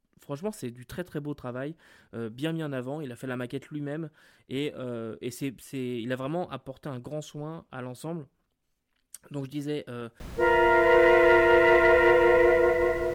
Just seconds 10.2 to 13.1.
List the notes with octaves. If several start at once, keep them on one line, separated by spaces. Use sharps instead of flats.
F4 A#4 B4 E5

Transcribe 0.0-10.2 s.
franchement, c'est du très très beau travail, bien mis en avant. Il a fait la maquette lui-même et, et c'est, il a vraiment apporté un grand soin à l'ensemble. Donc je disais,